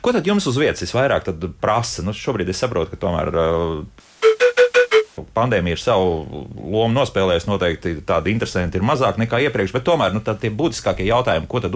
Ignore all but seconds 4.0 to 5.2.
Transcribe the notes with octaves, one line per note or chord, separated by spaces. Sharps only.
A4
B4
B4
B4
A4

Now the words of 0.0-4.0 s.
Ko tad jums uz vietas visvairāk prasa? Nu, šobrīd es saprotu, ka tomēr uh,